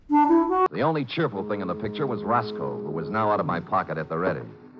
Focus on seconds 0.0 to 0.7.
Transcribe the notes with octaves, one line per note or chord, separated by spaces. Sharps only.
D4
E4
F#4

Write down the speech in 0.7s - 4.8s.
The only cheerful thing in the picture was Roscoe, who was now out of my pocket at the ready.